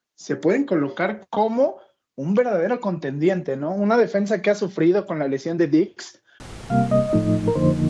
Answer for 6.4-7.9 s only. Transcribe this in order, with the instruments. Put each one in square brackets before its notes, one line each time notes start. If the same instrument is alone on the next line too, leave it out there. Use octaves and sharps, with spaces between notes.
[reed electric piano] C3 G3 A#3 F5
D#5
A2 F3 A3 D#4
A#4
F2 D3 F3 A#3 D#4 C5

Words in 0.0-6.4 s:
se pueden colocar como un verdadero contendiente, ¿no? Una defensa que ha sufrido con la lesión de Dix,